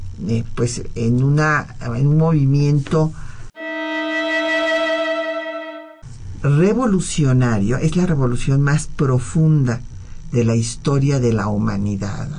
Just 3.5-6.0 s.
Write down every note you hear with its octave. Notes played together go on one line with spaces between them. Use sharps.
D#4 E5